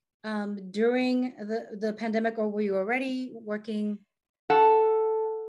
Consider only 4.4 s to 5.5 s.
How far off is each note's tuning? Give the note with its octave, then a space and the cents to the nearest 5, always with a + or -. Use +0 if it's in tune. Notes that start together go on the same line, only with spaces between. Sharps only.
A4 +0 F#5 +0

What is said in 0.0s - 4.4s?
um, during the, the pandemic or were you already working